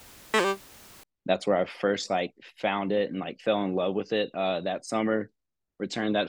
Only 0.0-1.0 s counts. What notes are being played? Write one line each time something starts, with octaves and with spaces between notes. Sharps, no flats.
A3
F3
G3